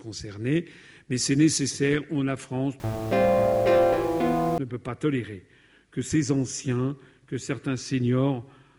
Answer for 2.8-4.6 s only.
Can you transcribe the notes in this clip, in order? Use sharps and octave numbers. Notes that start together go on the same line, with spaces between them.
A2
G3 C4 F4
A2
G3 C4 F4
E3
B3 F4